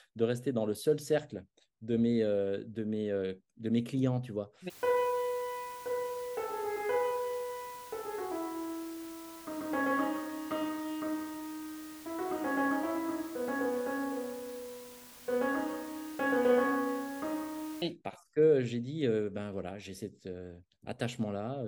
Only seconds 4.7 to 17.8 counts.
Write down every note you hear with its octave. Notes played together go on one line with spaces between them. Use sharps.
B4
B4
A4
G#4
G#4
G#4
B4
A4
G#4
F#4
E4
D#4
D#4
C#4
C#4
D#4
D#4
D#4
E4
F#4
D#4
C#4
C#4
D#4
E4
E4
D#4
B3
C#4
B3
C#4
B3
B3
C#4
D#4
C#4
B3
B3
C#4
D#4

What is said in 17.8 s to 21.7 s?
Parce que j'ai dit, euh, ben voilà, j'ai cet attachement-là.